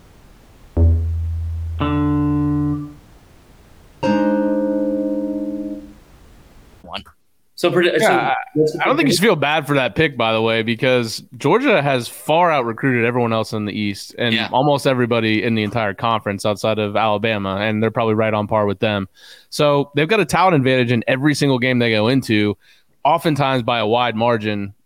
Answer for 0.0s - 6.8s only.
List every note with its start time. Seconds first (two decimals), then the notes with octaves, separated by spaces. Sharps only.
0.77 E2
1.81 D3
4.03 G#3 D4 D#4 C5 A#5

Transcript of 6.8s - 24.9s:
one. So, predi- so Yeah, what's I don't think you should feel bad for that pick, by the way, because Georgia has far out recruited everyone else in the East and Yeah. almost everybody in the entire conference outside of Alabama, and they're probably right on par with them. So they've got a talent advantage in every single game they go into, oftentimes by a wide margin.